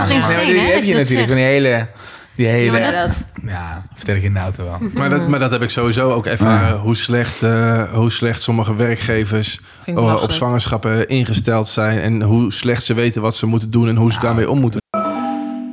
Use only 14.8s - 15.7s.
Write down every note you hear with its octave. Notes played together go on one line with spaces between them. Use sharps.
G#3
D4
B3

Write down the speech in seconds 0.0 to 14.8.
toch insane, maar hè? die heb je dat natuurlijk van die hele... Die hele Ja, ja, maar vertel ik in de auto wel. Maar dat, maar dat heb ik sowieso ook ervaren. Hoe, slecht, eh, hoe slecht sommige werkgevers eh, op zwangerschappen ingesteld zijn. En hoe slecht ze weten wat ze moeten doen en hoe ze daarmee om moeten